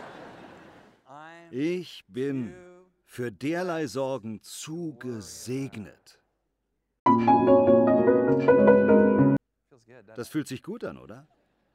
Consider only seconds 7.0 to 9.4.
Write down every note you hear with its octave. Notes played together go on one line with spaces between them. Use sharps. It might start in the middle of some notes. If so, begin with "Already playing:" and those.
A#2 B5
G#5
F#3
C#5
A#2 C#5
D#5
A#3
B4
C#3 A#4
B4
G#3 C#5
B4
G#3 A#4
C#3